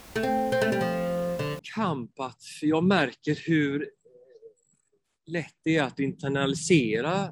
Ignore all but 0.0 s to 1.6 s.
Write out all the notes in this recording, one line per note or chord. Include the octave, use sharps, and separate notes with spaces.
A3
C4
C4
A3
G3
F3
D3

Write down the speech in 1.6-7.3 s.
kamp att, för jag märker hur lätt det är att internalisera